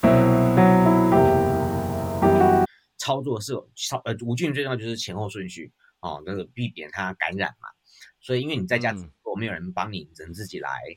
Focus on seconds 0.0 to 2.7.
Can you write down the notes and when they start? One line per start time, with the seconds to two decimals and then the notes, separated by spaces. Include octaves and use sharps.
0.03 C2 B2 F#3 C4 E4
0.57 F#3
0.86 E4
1.12 F#1 E2 C3 G4
2.22 F#2 E3 G3 B3 G4
2.40 F#4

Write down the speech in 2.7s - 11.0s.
操作是有操呃无菌最重要就是前后顺序。哦，那个避免它感染嘛，所以因为你在家如果没有人帮你，只能自己来，